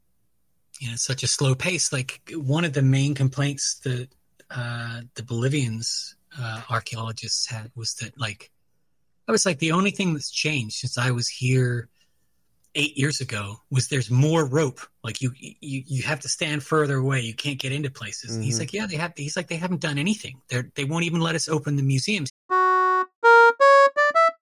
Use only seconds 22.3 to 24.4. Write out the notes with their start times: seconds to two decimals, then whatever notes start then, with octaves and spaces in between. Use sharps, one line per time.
22.51 F#4
23.24 A#4
23.60 C#5
23.97 D5
24.15 E5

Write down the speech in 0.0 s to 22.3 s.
you know it's such a slow pace. Like one of the main complaints that uh, the Bolivians uh, archaeologists had was that like I was like the only thing that's changed since I was here eight years ago was there's more rope. Like you you you have to stand further away. You can't get into places. And He's like, yeah, they have. He's like, they haven't done anything. They they won't even let us open the museums.